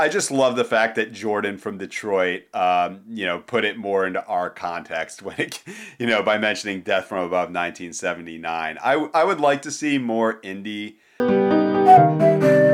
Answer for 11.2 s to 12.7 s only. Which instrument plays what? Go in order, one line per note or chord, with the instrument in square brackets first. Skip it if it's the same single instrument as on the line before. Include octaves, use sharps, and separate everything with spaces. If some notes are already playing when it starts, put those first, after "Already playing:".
Already playing: [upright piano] B3 G4
G3
D#4
G4
[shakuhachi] F#5
[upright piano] D#3 [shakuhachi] F5
[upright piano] G3 [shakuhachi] E5
[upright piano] C3 [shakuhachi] D5